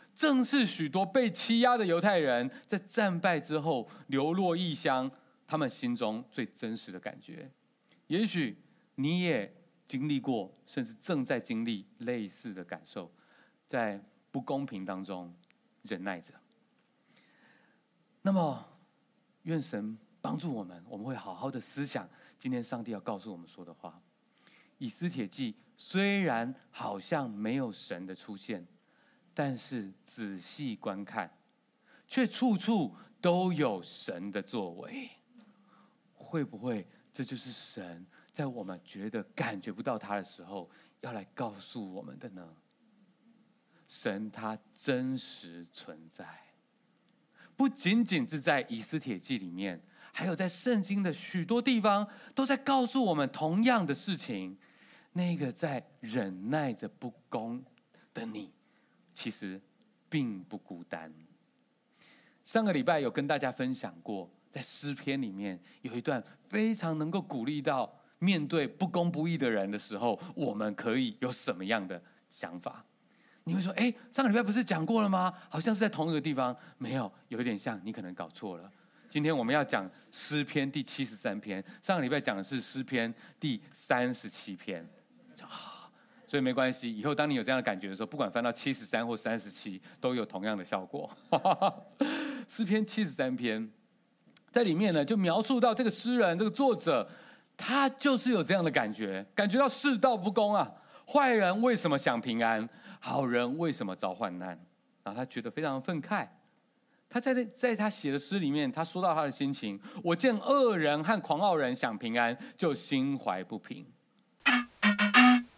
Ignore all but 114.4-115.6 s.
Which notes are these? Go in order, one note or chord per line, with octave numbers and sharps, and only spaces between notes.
C#4
B3
G#3
G#3
B3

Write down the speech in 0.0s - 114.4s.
正是许多被欺压的犹太人在战败之后流落异乡，他们心中最真实的感觉，也许。你也经历过，甚至正在经历类似的感受，在不公平当中忍耐着。那么，愿神帮助我们，我们会好好的思想今天上帝要告诉我们说的话。以斯帖记虽然好像没有神的出现，但是仔细观看，却处处都有神的作为。会不会这就是神？在我们觉得感觉不到他的时候，要来告诉我们的呢？神他真实存在，不仅仅是在以斯帖记里面，还有在圣经的许多地方，都在告诉我们同样的事情。那个在忍耐着不公的你，其实并不孤单。上个礼拜有跟大家分享过，在诗篇里面有一段非常能够鼓励到。面对不公不义的人的时候，我们可以有什么样的想法？你会说：“哎，上个礼拜不是讲过了吗？好像是在同一个地方。”没有，有一点像，你可能搞错了。今天我们要讲诗篇第七十三篇，上个礼拜讲的是诗篇第三十七篇。所以没关系。以后当你有这样的感觉的时候，不管翻到七十三或三十七，都有同样的效果。诗篇七十三篇，在里面呢，就描述到这个诗人，这个作者。他就是有这样的感觉，感觉到世道不公啊！坏人为什么享平安？好人为什么遭患难？然后他觉得非常愤慨。他在在他写的诗里面，他说到他的心情：我见恶人和狂傲人享平安，就心怀不平。